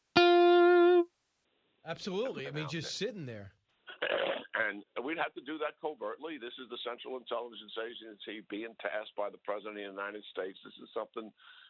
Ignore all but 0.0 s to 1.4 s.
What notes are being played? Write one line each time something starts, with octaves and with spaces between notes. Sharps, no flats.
F4